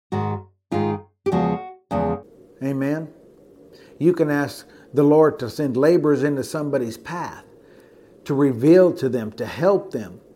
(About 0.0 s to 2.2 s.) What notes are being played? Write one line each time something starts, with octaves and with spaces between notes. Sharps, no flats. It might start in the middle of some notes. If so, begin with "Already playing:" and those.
G#2 D#3 G#3 F#4
G#2 D#3 G#3 F4
G4
E2 C#3 F3 G#3 B3 F#4
E2 C#3 F3 G#3 B3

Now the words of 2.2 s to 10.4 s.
Amen. You can ask the Lord to send laborers into somebody's path, to reveal to them, to help them.